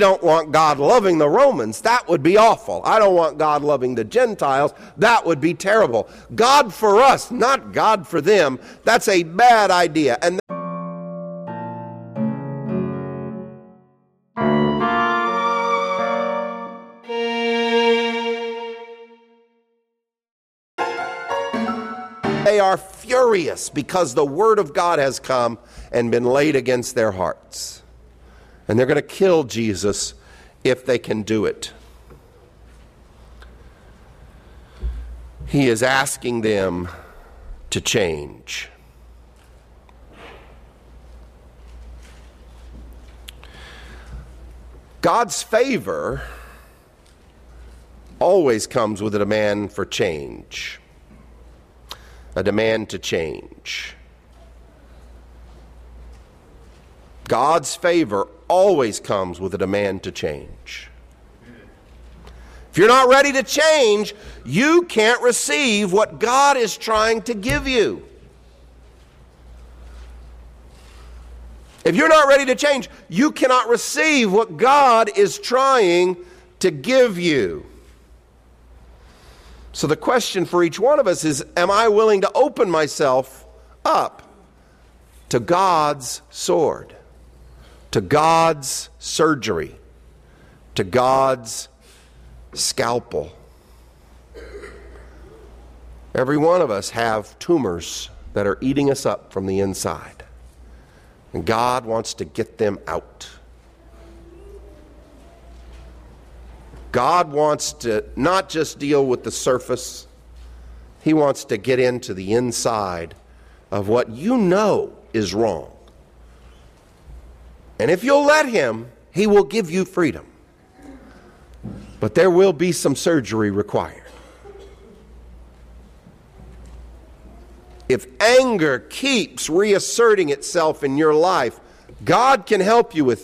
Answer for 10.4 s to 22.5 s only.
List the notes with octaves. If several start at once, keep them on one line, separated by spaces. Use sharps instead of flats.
F3 C4 A4 D5 C#6
A#2 E4 A#4 A5 G6
C#3 E3 A3
F#2 A2
A#4
D2 A3 A#3 B5
A#3 F4 A4 D6
F#3 A#4
A#3 D5
A#3 A#4
F4 A#4 C5 F#5 G#5 A5
F5 F#5
A#4 C#5 A#5
A3 A#3
F#5 E6
C2 D3 A3 D#4 G4 A4